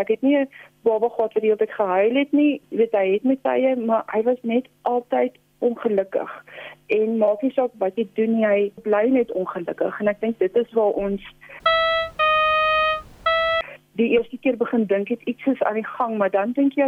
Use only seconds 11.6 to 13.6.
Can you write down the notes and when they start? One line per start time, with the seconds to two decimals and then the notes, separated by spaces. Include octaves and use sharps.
11.66 E5
12.19 D#5
13.26 E5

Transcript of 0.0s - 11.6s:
Ek het nie 'n baba gehad wat die hele tyd gehuil het nie. Jy weet hy het met tye, maar hy was net altyd ongelukkig. En maak nie saak wat jy doen nie, hy bly net ongelukkig. En ek dink dit is waar ons